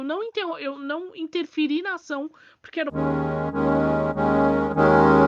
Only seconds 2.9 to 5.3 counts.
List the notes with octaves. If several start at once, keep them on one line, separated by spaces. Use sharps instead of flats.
D#2 D#3 G#3 C#4
D#2 D#3 G#3 C#4
D#2 D#3 G#3 C#4
D#2 D#3 G#3 C#4